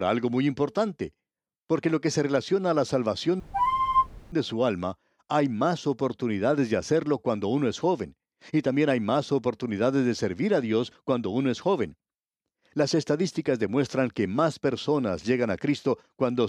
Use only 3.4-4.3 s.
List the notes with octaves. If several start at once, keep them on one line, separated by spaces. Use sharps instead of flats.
G5
B5
C6